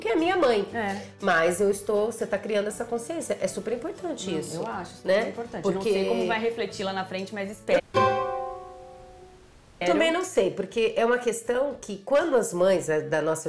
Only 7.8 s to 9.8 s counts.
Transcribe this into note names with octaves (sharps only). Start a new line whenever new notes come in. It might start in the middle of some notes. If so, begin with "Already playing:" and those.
F#4 G4 C5